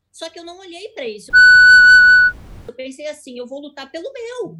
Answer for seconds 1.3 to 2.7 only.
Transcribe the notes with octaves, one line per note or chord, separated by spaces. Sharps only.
F#6